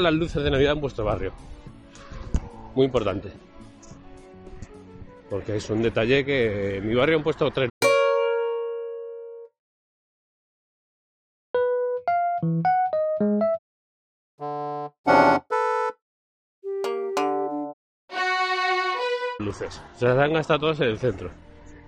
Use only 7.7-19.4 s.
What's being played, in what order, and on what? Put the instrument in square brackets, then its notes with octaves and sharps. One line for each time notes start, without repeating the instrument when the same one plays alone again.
[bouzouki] A#4 C#5
[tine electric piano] B4
F5
E3
F#5
D#5
G#3
E5
[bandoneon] D3
E2 C3 F3 C#4 D4 F#5
A4 B4
[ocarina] G4
[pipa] A#3
D3
[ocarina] D4
[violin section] F#4
B4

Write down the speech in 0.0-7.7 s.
las luces de Navidad en vuestro barrio? Muy importante. Porque es un detalle que en mi barrio han puesto tres